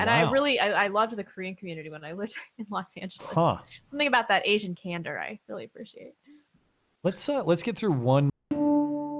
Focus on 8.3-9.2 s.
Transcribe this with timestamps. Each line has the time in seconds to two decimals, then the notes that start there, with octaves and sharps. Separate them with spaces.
8.51 D4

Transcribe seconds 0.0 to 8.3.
and I really I, I loved the Korean community when I lived in Los Angeles. Huh. Something about that Asian candor I really appreciate. Let's uh, let's get through one